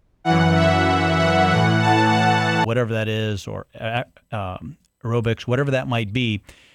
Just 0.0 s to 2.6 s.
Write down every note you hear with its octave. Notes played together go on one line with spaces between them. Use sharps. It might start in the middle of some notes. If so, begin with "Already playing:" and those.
F#2 E3 F#5
E5
F#5
A2 E3 F#5
A5
F#5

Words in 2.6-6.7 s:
whatever that is, or uh, um, aerobics, whatever that might be,